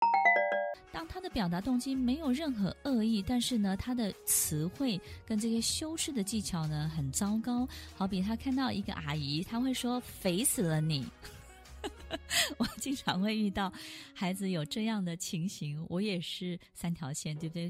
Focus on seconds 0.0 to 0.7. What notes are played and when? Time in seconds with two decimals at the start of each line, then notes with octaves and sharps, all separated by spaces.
0.02 A#5
0.14 G5
0.25 F5
0.36 D5
0.52 D5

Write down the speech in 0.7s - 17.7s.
当他的表达动机没有任何恶意，但是呢，他的词汇跟这些修饰的技巧呢很糟糕。好比他看到一个阿姨，他会说：“肥死了你。”我经常会遇到孩子有这样的情形，我也是三条线，对不对？